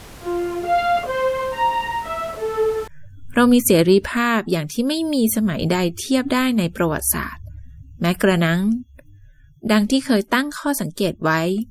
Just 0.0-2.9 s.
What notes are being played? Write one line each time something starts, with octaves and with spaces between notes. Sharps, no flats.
F4
F5
C5
A#5
E5
A4